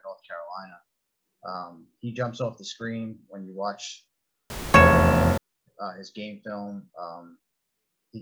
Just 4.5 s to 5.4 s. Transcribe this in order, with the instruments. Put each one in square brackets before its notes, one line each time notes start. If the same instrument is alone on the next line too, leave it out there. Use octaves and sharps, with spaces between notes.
[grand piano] F1 E7 [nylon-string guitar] E2 [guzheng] C#5